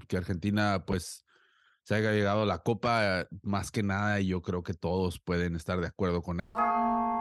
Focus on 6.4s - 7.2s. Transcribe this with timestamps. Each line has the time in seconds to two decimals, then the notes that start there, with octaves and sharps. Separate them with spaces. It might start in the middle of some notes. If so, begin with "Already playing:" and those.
6.55 A3 A#3 G#4